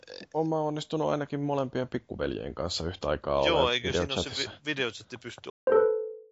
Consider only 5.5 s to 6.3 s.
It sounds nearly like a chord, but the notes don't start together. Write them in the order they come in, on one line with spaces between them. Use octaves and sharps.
C5 A4 B4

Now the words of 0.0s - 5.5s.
Olen onnistunut ainakin molempien pikkuveljen kanssa yhtä aikaa Joo, eikö siinä ole se videosetti pysty,